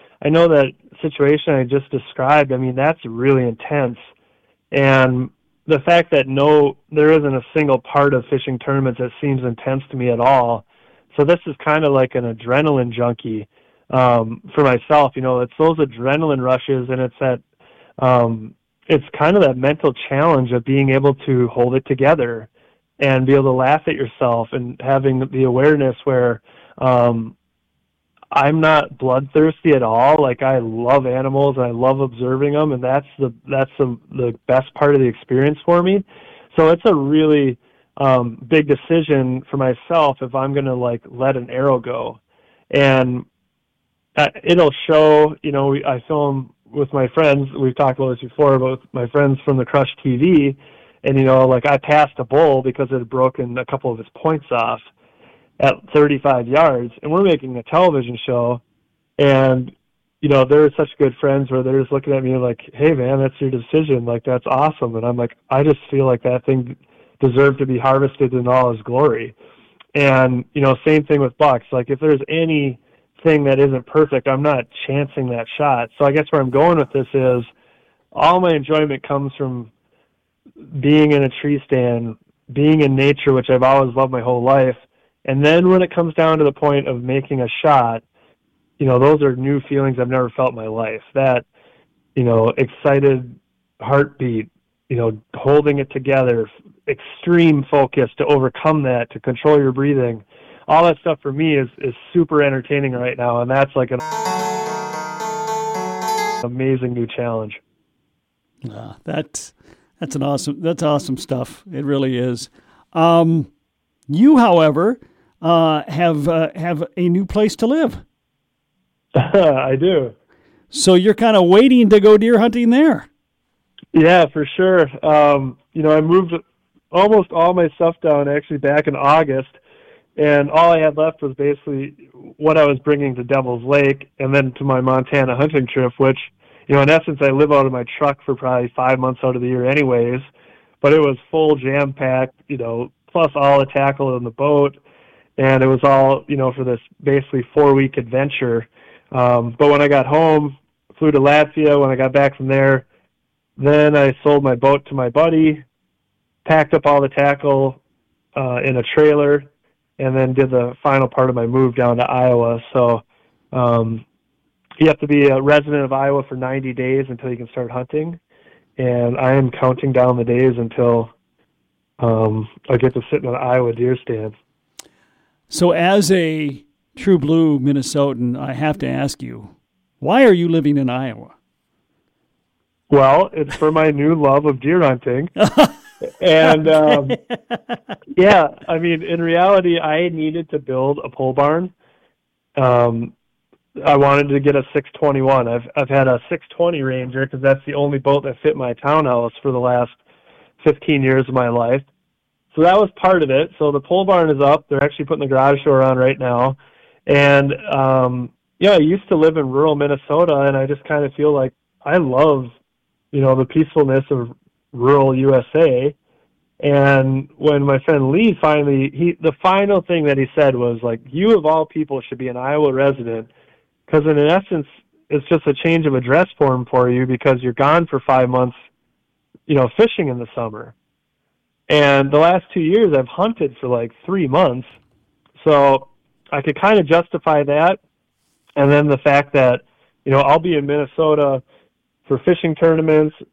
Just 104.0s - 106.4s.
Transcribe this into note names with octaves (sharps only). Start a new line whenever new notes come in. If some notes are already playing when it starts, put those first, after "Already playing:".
Already playing: D#3 D#4
A3
F#3 F#4
A3
D#3
D#3
A3
A3
F#3
A3
A4
G#4